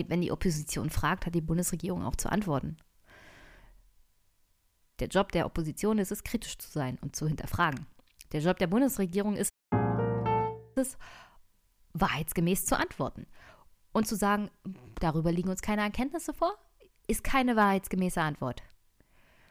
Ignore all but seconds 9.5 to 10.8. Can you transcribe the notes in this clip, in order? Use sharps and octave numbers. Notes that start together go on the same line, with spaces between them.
C2 A#2 F3 G#4
A#4
A4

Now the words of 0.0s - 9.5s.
die, wenn die Opposition fragt, hat die Bundesregierung auch zu antworten. Der Job der Opposition ist es, kritisch zu sein und zu hinterfragen. Der Job der Bundesregierung ist